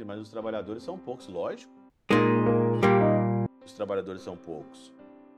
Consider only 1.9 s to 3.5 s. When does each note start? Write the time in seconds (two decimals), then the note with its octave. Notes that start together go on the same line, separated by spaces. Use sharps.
2.10 A#2 G#3 A#3 D#4
2.46 A#3
2.82 A#2 G3 A#3 G4
3.01 D#4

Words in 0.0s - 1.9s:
mas os trabalhadores são poucos. Lógico,